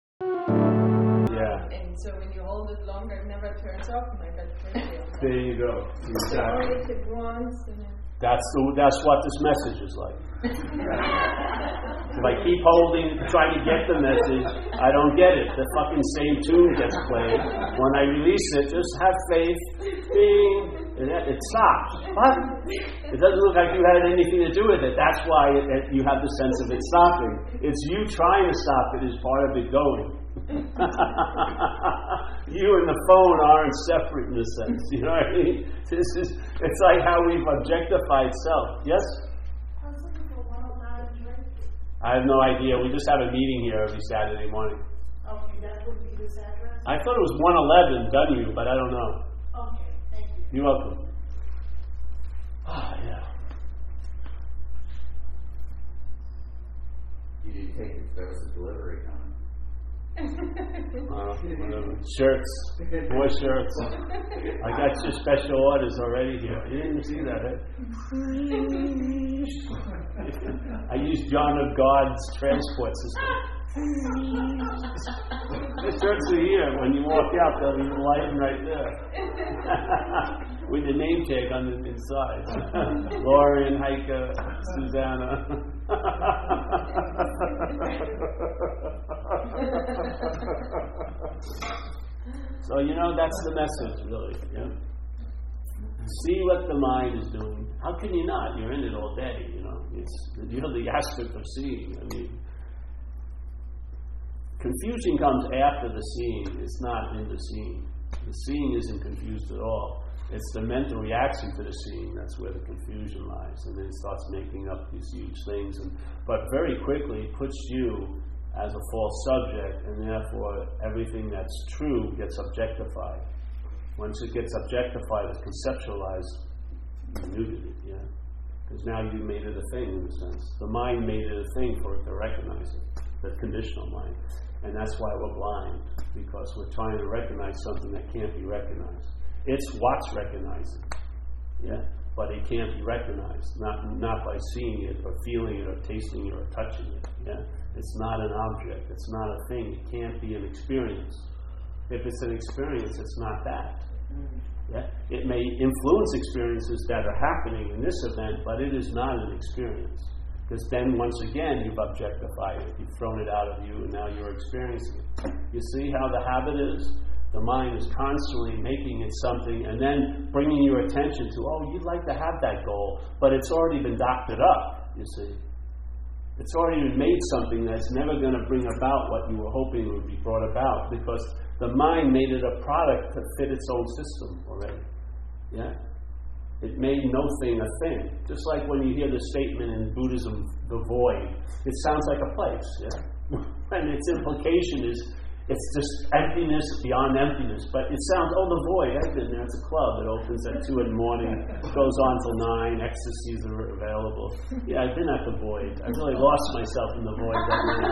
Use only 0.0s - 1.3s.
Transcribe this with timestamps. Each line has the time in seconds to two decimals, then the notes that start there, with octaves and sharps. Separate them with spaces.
0.21 F#4
0.34 F4
0.48 A2 F#3 A3 D4 E4